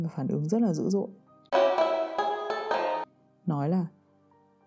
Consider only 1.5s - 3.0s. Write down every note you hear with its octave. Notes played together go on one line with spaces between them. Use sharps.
C#4 E4 F#4 G4
E4 E5
G#4
A4
F3 D#4